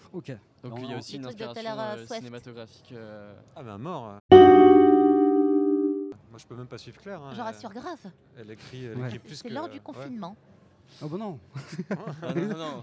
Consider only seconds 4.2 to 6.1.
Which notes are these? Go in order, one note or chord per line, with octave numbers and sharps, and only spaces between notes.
D4 D#4 F#4 G4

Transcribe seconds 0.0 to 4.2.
Ok. Donc Non, il y a aussi une inspiration euh, Swift. cinématographique. euh, Ah, ben mort.